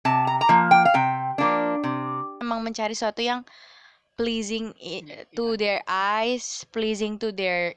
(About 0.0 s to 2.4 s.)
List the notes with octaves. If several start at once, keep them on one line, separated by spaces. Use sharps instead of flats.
C3 A5
A#5
A#5
F3 A#3
G5
F5
C3 G5
F3 A#3 D4
C3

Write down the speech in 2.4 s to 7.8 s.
emang mencari sesuatu yang pleasing i- to their eyes, pleasing to their